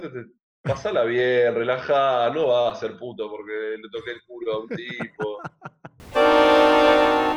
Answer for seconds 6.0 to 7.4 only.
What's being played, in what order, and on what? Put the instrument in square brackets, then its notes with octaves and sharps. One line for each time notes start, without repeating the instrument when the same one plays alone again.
[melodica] C4 F#4 A5 [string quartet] D4 D#4 [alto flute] A#4 [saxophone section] C5 D5